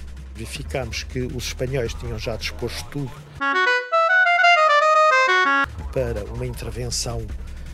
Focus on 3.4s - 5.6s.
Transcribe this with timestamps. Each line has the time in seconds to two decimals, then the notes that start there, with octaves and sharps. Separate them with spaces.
3.41 C#4
3.54 F#4
3.67 B4
3.93 E5
4.09 F#5
4.26 F5
4.38 F#5
4.43 F5
4.57 D#5
4.69 D5
4.82 D#5
4.95 D#5
5.11 C5
5.28 F#4
5.45 C#4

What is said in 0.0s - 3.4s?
Verificamos que os espanhóis tinham já disposto tudo